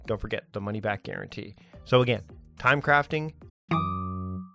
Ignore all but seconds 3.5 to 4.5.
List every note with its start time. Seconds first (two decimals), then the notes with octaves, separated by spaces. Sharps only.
3.71 F#2 E3 D6 D#6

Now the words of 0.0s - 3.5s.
don't forget the money back guarantee. So, again, timecrafting,